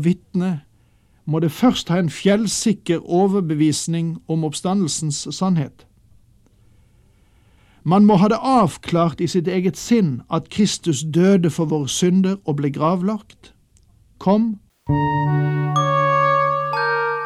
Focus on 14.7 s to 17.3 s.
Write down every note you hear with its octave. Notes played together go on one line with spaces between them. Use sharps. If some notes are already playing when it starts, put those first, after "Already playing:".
D3 A#5
F#4
C#5 D6
A#4 A5 G6